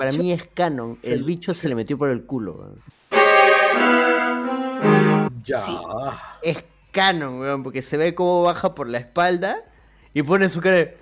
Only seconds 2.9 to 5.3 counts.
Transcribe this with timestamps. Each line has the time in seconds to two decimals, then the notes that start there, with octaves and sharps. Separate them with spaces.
3.13 G4 G#4 C5 C#5 D#5 G5
3.76 B3 E4 F5
4.44 C4
4.80 D#3 F#3 G#3 G4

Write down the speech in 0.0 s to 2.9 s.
Para mí es canon. el bicho se le metió por el culo.